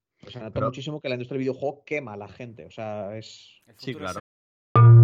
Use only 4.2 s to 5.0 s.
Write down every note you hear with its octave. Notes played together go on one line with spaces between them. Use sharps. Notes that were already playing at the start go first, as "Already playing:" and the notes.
A#2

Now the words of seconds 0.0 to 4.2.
O se nota Pero- muchísimo que la industria del videojuego quema a la gente. O sea, es, El Sí, claro.